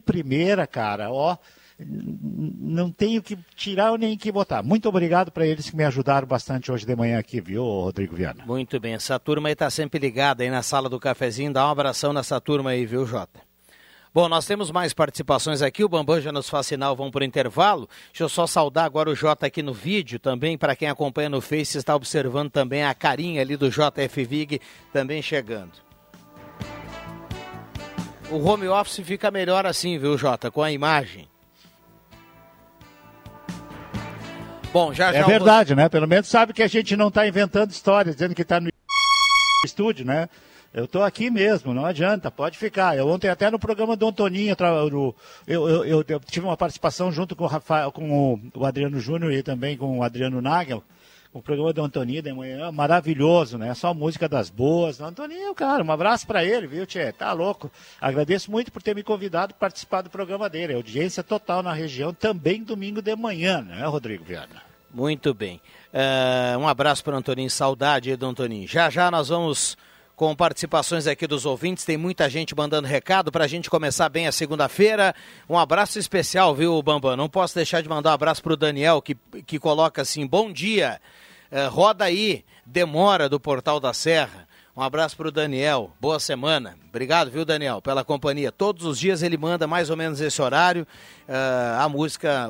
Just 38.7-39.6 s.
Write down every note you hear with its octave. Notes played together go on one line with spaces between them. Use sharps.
C#6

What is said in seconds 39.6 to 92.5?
estúdio, né? Eu estou aqui mesmo, não adianta, pode ficar. Eu ontem até no programa do Antoninho, eu, eu, eu, eu tive uma participação junto com o, Rafael, com o Adriano Júnior e também com o Adriano Nagel, o programa do Antoninho de manhã, maravilhoso, né? Só música das boas. Antoninho, cara, um abraço para ele, viu, Tchê? Tá louco. Agradeço muito por ter me convidado para participar do programa dele. Audiência total na região, também domingo de manhã, né, Rodrigo Viana? Muito bem. Uh, um abraço para o Antoninho, saudade do Antoninho. Já já nós vamos com participações aqui dos ouvintes. Tem muita gente mandando recado para a gente começar bem a segunda-feira. Um abraço especial, viu, Bambam? Não posso deixar de mandar um abraço para o Daniel, que, que coloca assim: bom dia, uh, roda aí, demora do Portal da Serra. Um abraço para o Daniel. Boa semana. Obrigado, viu, Daniel, pela companhia. Todos os dias ele manda mais ou menos esse horário. Uh, a música,